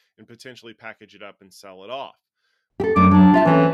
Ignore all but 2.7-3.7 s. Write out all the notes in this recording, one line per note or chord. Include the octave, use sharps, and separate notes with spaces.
G4 A4
F#2 A3 D4 D6
F#3 D4 F#4
F4 E5 A5
E3 C4 C#4 A4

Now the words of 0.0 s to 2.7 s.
and potentially package it up and sell it off.